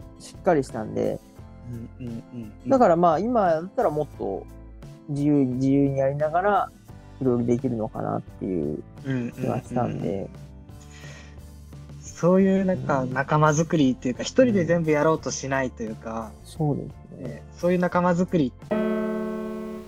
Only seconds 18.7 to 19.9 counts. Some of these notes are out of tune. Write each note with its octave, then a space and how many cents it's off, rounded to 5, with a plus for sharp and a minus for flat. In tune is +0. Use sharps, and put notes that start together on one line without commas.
F#3 -30 A3 -15 D#5 +40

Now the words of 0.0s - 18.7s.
しっかりしたんで、うんうんうんだからまあ今だったらもっと自由に自由にやりながらいろいろできるのかなっていううん気がしたんで、そういうなんか仲間づくりっていうか、一人で全部やろうとしないというか、そうですね。ねそういう仲間づくり